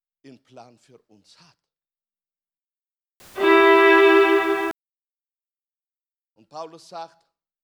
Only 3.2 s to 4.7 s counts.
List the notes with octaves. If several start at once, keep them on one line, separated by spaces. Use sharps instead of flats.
E4 G4